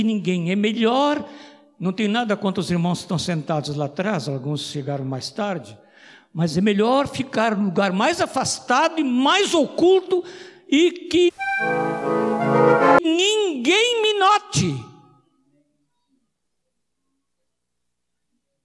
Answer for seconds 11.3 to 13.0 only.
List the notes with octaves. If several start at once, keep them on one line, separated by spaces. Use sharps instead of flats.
G5
C#3 E3 A3
C#3 E3 A3
C#3 E3 A3 F5
A#4
A#4
D3 F3 C#4 F4 A4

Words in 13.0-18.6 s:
ninguém me note